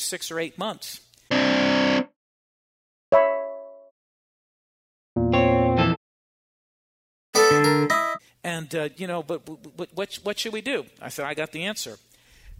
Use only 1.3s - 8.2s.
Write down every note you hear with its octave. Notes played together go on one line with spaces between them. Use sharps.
C4 D4
C#5 E5 B5
E2 A#2
C4 C#5
F2 E3 A4
B3 A4 D5 D6
D3
A#4
E4 D#5 D#6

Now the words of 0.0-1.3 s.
6 or 8 months."